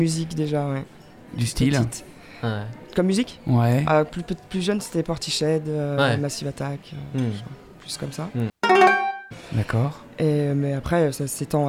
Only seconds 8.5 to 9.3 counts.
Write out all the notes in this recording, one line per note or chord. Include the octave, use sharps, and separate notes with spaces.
A#4
F#4
G4
F#4
G5